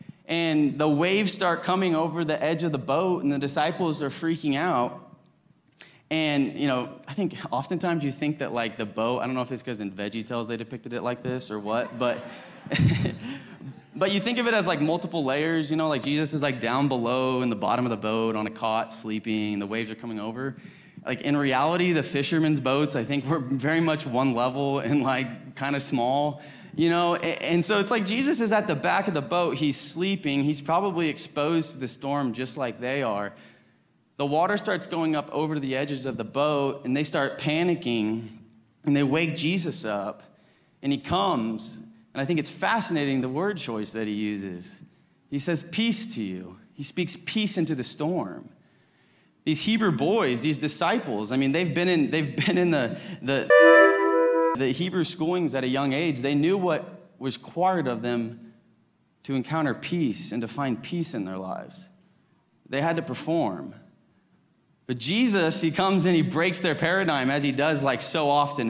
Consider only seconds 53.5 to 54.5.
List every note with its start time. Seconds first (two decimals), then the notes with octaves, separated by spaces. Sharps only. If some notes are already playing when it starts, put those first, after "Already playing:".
Already playing: B4 D5
53.60 E4
53.77 G4
53.94 E4
54.11 B4
54.29 E4